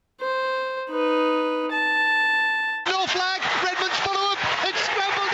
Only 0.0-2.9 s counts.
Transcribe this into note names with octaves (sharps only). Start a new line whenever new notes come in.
C5
D#4 B4
A5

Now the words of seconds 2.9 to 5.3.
no flag. Redmond's follow up. It's scrambled